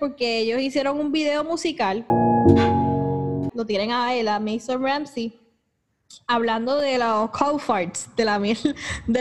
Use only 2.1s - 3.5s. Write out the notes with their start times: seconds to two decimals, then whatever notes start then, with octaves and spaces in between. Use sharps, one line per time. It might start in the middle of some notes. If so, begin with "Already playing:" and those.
Already playing: A#1 A#2 G#5
2.44 F#1 F#2 C#3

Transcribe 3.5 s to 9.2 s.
lo tienen a él, a Mason Ramsey, hablando de los cow farts, de la de